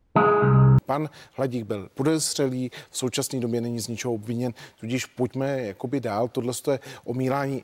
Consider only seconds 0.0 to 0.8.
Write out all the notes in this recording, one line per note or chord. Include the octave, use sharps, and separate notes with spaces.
G#3
C2